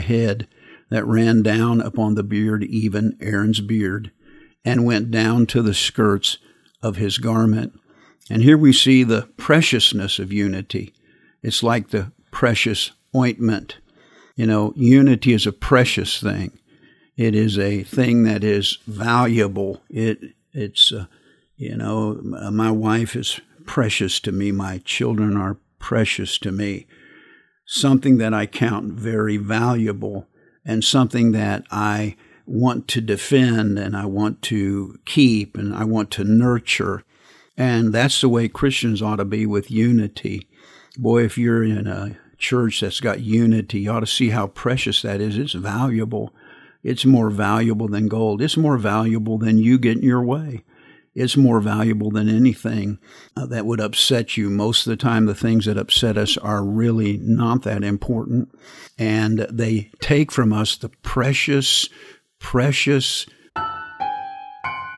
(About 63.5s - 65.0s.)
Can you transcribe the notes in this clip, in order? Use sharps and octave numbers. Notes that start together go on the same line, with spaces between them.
A5 E6 F#6
G5 G#5
C6 F#6 C#7 D7